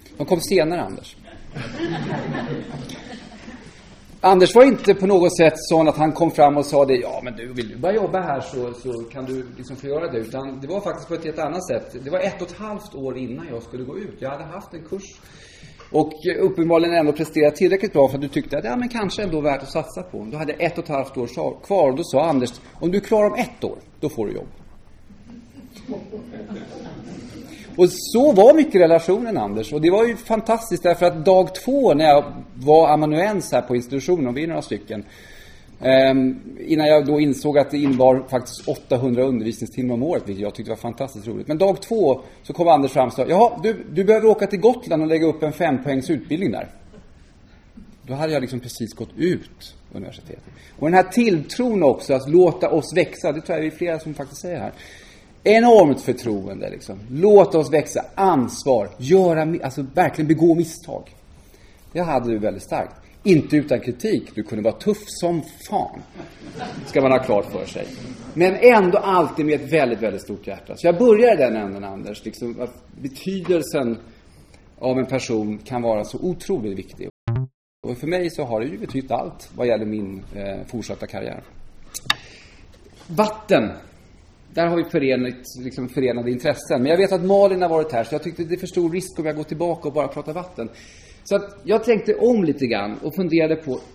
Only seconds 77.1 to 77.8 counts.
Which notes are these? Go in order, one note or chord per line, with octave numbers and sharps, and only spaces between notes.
A#2
C3